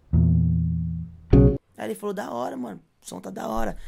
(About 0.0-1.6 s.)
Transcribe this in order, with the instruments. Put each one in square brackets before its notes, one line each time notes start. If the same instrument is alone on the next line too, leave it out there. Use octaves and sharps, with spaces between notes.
[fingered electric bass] E2 A#2
[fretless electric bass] B1 C#3 F#3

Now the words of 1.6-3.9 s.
Aí ele falou, da hora, mano. O som tá da hora.